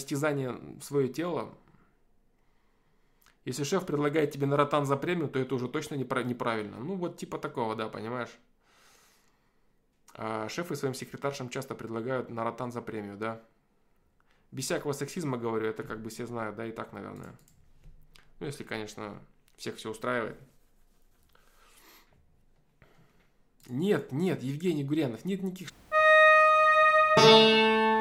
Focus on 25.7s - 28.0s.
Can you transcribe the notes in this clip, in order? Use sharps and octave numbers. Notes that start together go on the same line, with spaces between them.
D#5
A3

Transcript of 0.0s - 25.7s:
истязание свое тело, если шеф предлагает тебе на ротан за премию, то это уже точно неправильно. Ну, вот типа такого, да, понимаешь? А шефы своим секретаршам часто предлагают на ротан за премию, да? Без всякого сексизма говорю, это как бы все знают, да, и так, наверное. Ну, если, конечно, всех все устраивает. Нет, нет, Евгений Гурьянов, нет никаких